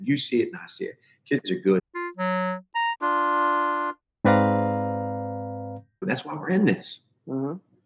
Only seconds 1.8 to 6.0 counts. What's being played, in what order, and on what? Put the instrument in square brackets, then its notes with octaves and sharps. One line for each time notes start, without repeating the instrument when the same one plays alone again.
[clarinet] F4
F#3
A#5
[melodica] D4 F4
[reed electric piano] G#2 C4 B4 D5 F5 A#5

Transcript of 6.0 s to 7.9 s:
And that's why we're in this. Mm-hmm.